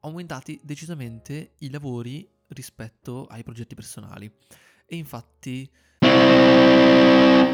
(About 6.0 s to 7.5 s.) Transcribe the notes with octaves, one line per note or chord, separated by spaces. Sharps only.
C4 E4